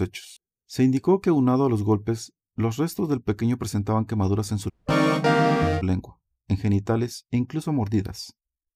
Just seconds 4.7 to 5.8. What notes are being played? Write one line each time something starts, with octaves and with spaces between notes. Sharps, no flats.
D3 E3 G3 C4 D#4 A#4 D5 C#6
D#3 A#3 C4 G4 A#4 F5
F2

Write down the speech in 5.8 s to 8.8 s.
lengua, en genitales e incluso mordidas.